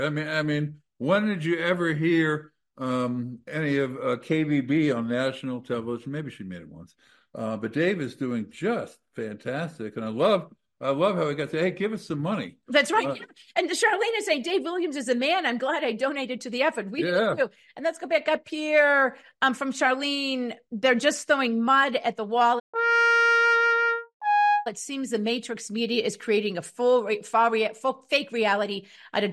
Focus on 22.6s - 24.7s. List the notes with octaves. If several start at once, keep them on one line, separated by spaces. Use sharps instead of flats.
A#4
G#5